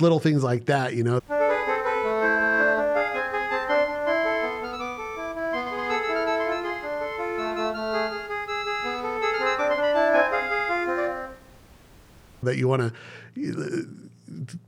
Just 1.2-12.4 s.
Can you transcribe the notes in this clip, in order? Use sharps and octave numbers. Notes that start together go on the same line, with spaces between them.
D4
A4
G#4 B4
C4 A4
A4 B4
A3
E4 C5
A3
D4
D4
G#4 F5
C4 G#5
G#4 G#5
C4 A5
D4 C6
D4
E4 C6
A4
B3
B3 F6
E6
B3 D6
A4
E4
E4
B3 C6
C6
G#4
C6
A4 E6
E6
E4
F6
A4 E6
C6
F4
E6
G#4 C6
D4
A4
F4
A3 E6
A3 E6
A3 F6
G#4
G#4
G#4
G#4 E6
G#4
B3
A4
G#4 E6
F6
C4
E6
D4 D6
C6
D4
B5
E4 A5
C4 G#5
G#4 F5
G#4
F4
C4
D5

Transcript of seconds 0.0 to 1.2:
little things like that, you know,